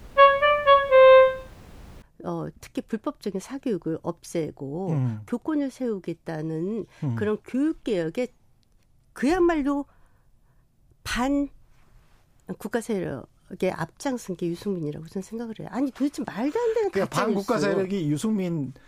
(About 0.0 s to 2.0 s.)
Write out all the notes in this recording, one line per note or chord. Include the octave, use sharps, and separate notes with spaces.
C#5
D5
C#5
C5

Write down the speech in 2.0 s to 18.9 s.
어, 특히 불법적인 사교육을 없애고 음. 교권을 세우겠다는 음. 그런 교육개혁에 그야말로 반 국가 세력에 앞장선 게 유승민이라고 저는 생각을 해요. 아니 도대체 말도 안 되는 그러니까 반국가 세력이 유승민